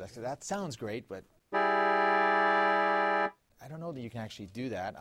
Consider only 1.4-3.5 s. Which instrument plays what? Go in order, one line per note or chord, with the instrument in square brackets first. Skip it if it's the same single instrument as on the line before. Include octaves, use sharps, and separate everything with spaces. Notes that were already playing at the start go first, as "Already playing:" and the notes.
[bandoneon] G3 E4 G4 G#4 D5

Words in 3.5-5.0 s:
I don't know that you can actually do that.